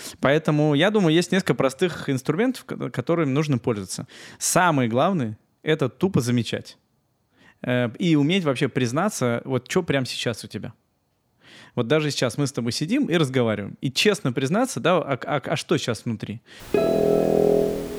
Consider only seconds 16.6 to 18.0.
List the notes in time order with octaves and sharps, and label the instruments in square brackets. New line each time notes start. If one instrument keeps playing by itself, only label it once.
[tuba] E1 [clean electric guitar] G#4 E5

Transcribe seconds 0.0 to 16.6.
Поэтому я думаю, есть несколько простых инструментов, ко- которыми нужно пользоваться. Самый главный— это тупо замечать. Э, И уметь вообще признаться, вот что прямо сейчас у тебя. Вот даже сейчас мы с тобой сидим и разговариваем. И честно признаться, да, а, а- а что сейчас внутри?